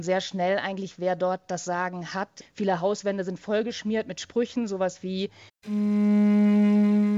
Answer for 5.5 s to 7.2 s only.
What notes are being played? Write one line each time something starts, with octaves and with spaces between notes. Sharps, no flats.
G#3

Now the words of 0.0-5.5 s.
sehr schnell eigentlich, wer dort das Sagen hat. Viele Hauswände sind vollgeschmiert mit Sprüchen, sowas wie